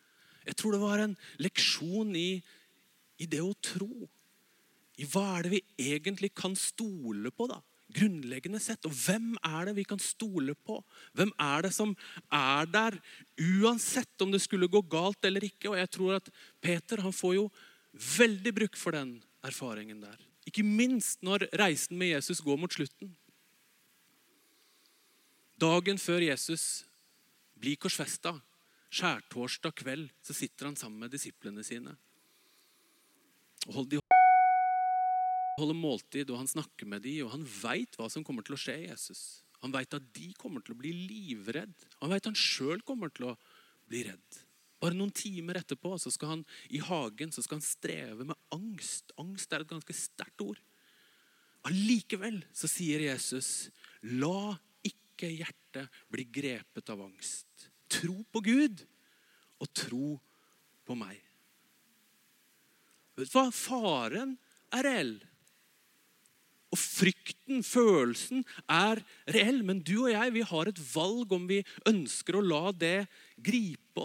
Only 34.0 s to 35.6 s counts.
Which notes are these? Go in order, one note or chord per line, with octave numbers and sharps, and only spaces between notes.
F#5